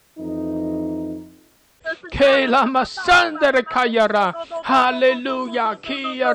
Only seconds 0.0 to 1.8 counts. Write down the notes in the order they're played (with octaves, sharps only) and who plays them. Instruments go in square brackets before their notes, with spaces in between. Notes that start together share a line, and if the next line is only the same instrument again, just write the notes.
[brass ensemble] F2 E3 D#4